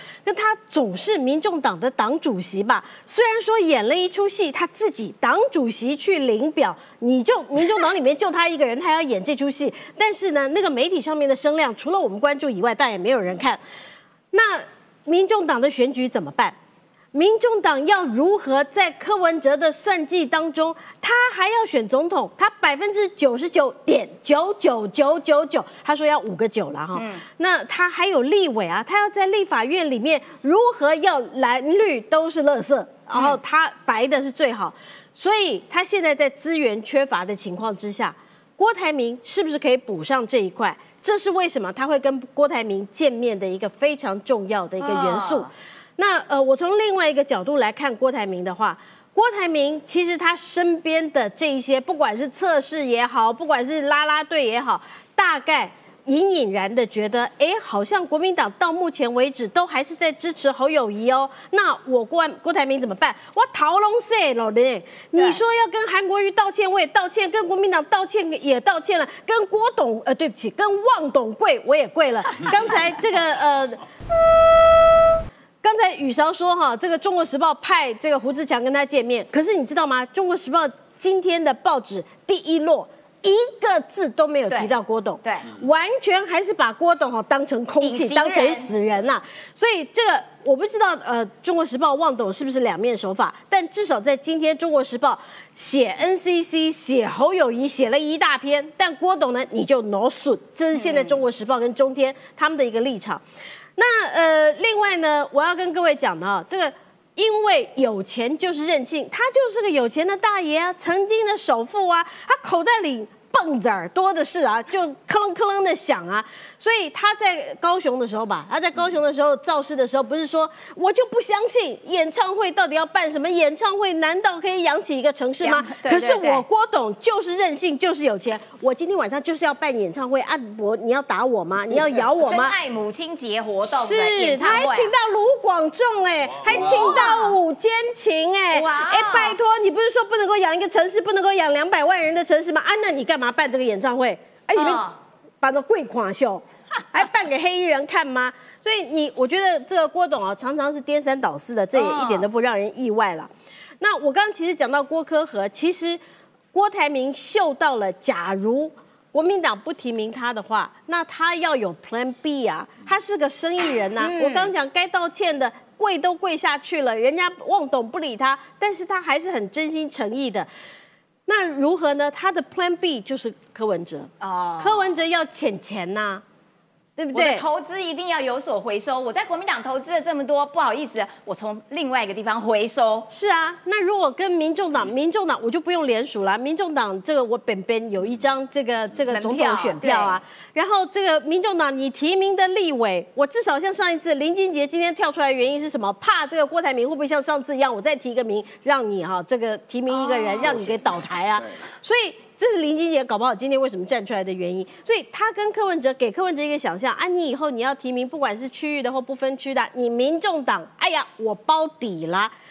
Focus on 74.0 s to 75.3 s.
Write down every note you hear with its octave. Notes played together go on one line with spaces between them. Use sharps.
E5